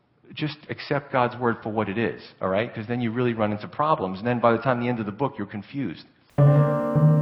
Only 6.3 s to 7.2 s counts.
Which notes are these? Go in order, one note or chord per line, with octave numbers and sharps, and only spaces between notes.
D3 D4
C4
A#3
C4
D#3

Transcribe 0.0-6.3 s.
just accept God's word for what it is, all right? Because then you really run into problems. And then by the time the end of the book, you're confused.